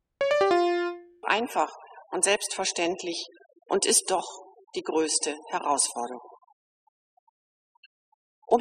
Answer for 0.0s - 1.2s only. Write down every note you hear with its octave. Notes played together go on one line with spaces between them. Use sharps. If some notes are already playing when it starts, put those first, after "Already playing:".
C#5
D5
G4
F4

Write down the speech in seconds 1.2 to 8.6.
einfach und selbstverständlich und ist doch die größte Herausforderung. Um